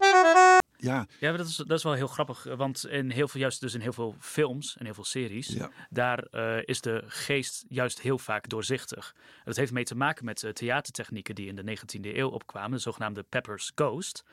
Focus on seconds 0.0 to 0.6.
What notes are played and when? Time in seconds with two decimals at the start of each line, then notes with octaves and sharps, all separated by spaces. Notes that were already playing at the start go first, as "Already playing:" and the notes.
0.02 G4
0.13 F#4
0.23 E4
0.34 F#4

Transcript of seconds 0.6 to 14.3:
ja, ja dat, is, dat is wel heel grappig. Want in heel veel, juist dus in heel veel films en heel veel series, ja. daar uh, is de geest juist heel vaak doorzichtig. Dat heeft mee te maken met uh, theatertechnieken die in de 19e eeuw opkwamen, de zogenaamde Pepper's Ghost.